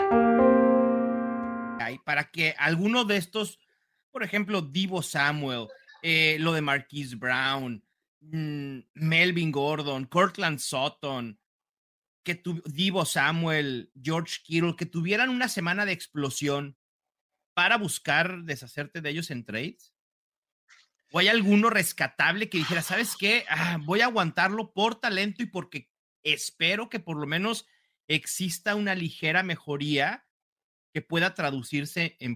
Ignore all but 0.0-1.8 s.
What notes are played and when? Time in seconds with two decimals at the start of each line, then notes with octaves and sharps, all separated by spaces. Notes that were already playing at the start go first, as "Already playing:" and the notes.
Already playing: G4
0.11 A#3
0.38 C4